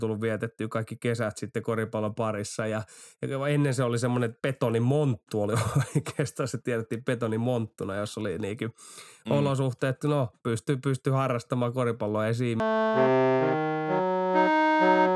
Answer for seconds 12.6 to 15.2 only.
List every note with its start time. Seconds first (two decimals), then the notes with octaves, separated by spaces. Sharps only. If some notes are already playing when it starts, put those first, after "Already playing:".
Already playing: A3
12.95 C3
13.41 D#3
13.88 F#3
14.34 D#4
14.81 F#3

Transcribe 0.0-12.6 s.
tullut vietettyä kaikki kesät sitten koripallon parissa. Ja, ja ennen se oli semmoinen betonimonttu oli oikeastaan, se tiedettiin betonimonttuna, jos oli niin mm. olosuhteet, no pystyy, pystyy harrastamaan koripalloa, ei siinä